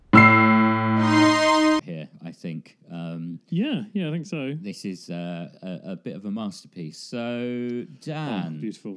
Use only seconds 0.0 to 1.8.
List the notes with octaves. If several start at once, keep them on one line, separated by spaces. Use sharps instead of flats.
A2 E6 C7
D#4 C6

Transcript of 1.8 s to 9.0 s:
here, I think. Um, yeah, yeah, I think so. this is uh, a, a bit of a masterpiece. So, Dan, Oh, beautiful.